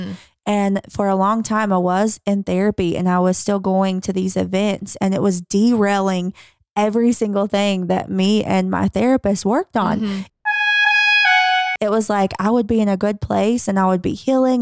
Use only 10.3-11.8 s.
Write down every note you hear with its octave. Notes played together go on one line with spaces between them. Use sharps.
G#5
G#5
F#5